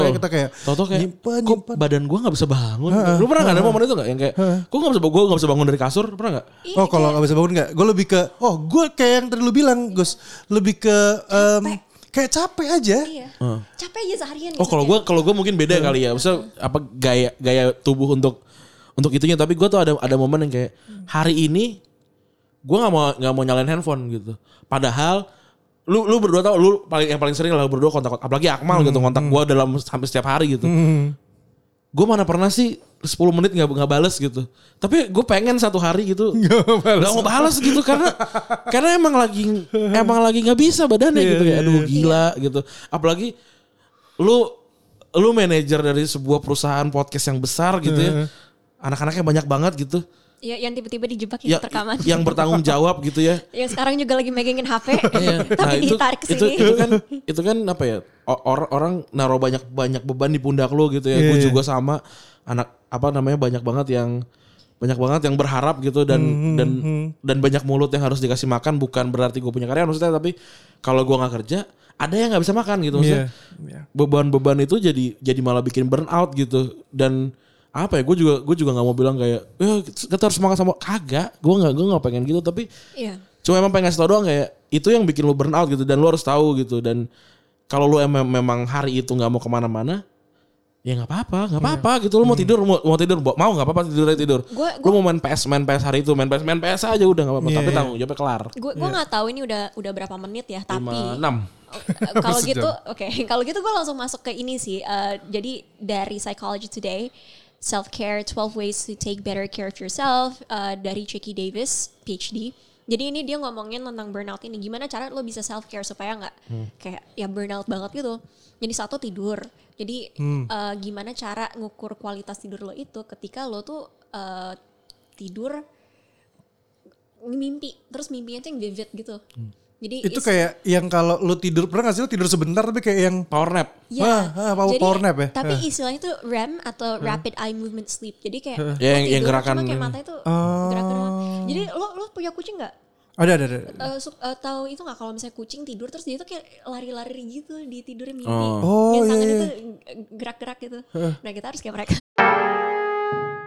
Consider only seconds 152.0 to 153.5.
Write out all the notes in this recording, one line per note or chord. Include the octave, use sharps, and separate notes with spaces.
G3 A#3 G#4 A4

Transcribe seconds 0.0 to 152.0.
kayak kita kayak Tau-tau kayak nyimpen, kok nyimpen. badan gua nggak bisa bangun. Lu pernah nggak ada momen itu nggak yang kayak gua nggak bisa gua nggak bisa bangun dari kasur pernah nggak? Iya, Oh kalau nggak bisa bangun nggak? Gue lebih ke, oh gue kayak yang tadi lu bilang Gus, lebih ke em, kayak capek aja. Iya. Capek aja seharian. Oh gitu, kalau kayak, gua kalau gua mungkin beda kali ya. Misal apa gaya gaya tubuh untuk untuk itunya. Tapi gua tuh ada ada momen yang kayak hari ini gua nggak mau nggak mau nyalain handphone gitu. Padahal lu lu berdua tau lu paling yang paling sering lah berdua kontak apalagi Akmal gitu kontak gua dalam hampir setiap hari gitu. Gue mana pernah sih 10 menit nggak nggak bales gitu. Tapi gue pengen satu hari gitu nggak mau balas gitu karena karena emang lagi emang lagi nggak bisa badannya gitu kayak aduh gila gitu. Apalagi lu lu manajer dari sebuah perusahaan podcast yang besar gitu ya. Anak-anaknya banyak banget gitu. Ya, yang tiba-tiba dijebak Ya, ya, rekaman. yang bertanggung jawab gitu ya. yang sekarang juga lagi megangin HP. Iya. tapi Nah, itu, ditarik ke itu sini. itu kan itu kan apa ya? o- Orang orang naruh banyak banyak beban di pundak lu gitu ya. Iya, Gue iya. juga sama anak apa namanya banyak banget yang banyak banget yang berharap gitu dan Hmm, dan dan banyak mulut yang harus dikasih makan bukan berarti gue punya karya maksudnya tapi kalau gua nggak kerja ada yang nggak bisa makan gitu maksudnya Iya. beban-beban itu jadi jadi malah bikin burnout gitu dan apa ya gue juga gue juga nggak mau bilang kayak eh kita harus semangat sama kagak gue nggak gue nggak pengen gitu tapi Iya. cuma emang pengen ngasih tau doang kayak itu yang bikin lo burnout gitu dan lo harus tahu gitu dan kalau lo emang memang hari itu nggak mau ke mana-mana ya nggak apa-apa nggak apa-apa gitu lo mau tidur mau, mau tidur mau mau nggak apa-apa tidur aja tidur Gua- lo mau main PS main PS hari itu main PS main PS aja udah nggak apa-apa Iya, tapi iya. tanggung jawabnya kelar Gue gue nggak tahu ini udah udah berapa menit ya, tapi lima enam Eh, kalau gitu, oke, kalau gitu gue langsung masuk ke ini sih. Eh, jadi dari Psychology Today, Self Care 12 Ways to Take Better Care of Yourself eh, dari Chicky Davis, PhD. Jadi ini dia ngomongin tentang burnout ini. Gimana cara lo bisa self care supaya nggak kayak ya burnout banget gitu. Jadi satu tidur. Jadi eh, gimana cara ngukur kualitas tidur lo itu ketika lo tuh eh, tidur mimpi terus mimpinya tuh yang vivid gitu. Jadi Itu is- kayak yang kalau lu tidur pernah gak sih lu tidur sebentar tapi kayak yang power nap Ya, Wah, ah, power- jadi, power nap ya? Tapi Ah. istilahnya tuh REM atau Rapid Eye Movement Sleep. Jadi kayak Ya, lo yang- yang tidur, gerakan- cuma kayak matanya tuh Oh. gerak-gerak. Jadi lo lo punya kucing nggak? ada ada ada. Eh, su- eh, tahu itu nggak kalau misalnya kucing tidur terus dia tuh kayak lari-lari gitu di tidurnya mimpi. Oh, yang iya, tangannya iya. tuh gerak-gerak gitu. Nah kita harus kayak mereka.